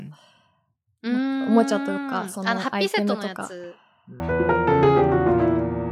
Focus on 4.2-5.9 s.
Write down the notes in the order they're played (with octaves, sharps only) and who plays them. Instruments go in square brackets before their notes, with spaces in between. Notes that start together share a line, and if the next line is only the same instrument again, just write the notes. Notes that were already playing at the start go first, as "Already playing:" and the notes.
Already playing: [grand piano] E2
[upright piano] B4
[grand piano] F3
[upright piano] A#4
[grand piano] C#3 [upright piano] A4
[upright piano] G#4
[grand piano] E2 [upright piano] G4
[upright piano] F#4
[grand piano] A#2 [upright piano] F4
[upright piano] E4